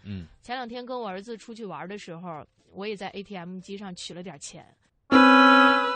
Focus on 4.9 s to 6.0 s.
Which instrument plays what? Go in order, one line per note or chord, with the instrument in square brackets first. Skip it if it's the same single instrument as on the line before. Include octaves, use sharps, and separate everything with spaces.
[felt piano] C4 [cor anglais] C#4 [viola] B4 [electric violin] E6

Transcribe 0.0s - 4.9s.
嗯，前两天跟我儿子出去玩的时候，我也在 ATM 机上取了点钱，